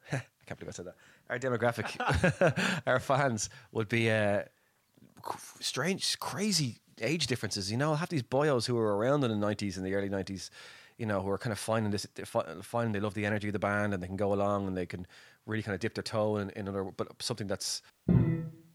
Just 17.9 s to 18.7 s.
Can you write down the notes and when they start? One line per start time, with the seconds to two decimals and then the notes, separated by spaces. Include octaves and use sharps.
18.09 F3
18.14 B2
18.20 E3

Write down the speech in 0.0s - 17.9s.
I can't believe I said that. Our demographic, our fans would be uh, strange, crazy age differences. You know, I'll have these boyos who were around in the nineties and the early nineties. You know, who are kind of finding this, finding they love the energy of the band and they can go along and they can really kind of dip their toe in, in another, but something that's